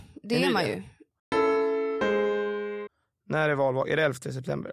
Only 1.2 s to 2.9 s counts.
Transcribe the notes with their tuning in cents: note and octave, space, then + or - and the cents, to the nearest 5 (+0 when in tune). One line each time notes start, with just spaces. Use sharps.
C#4 +5 E4 +25 A4 +0
G#3 -10 C5 +0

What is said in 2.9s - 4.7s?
När är valvak? Är det 11 september?